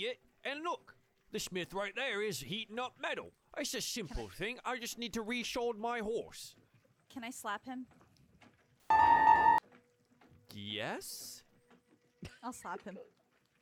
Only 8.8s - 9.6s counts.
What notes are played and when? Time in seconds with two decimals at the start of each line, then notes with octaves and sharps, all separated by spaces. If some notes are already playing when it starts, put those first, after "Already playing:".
8.90 A5
8.99 A#5
9.07 A5
9.17 A#5
9.27 A5
9.36 A#5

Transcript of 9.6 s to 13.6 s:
Yes. I'll slap him.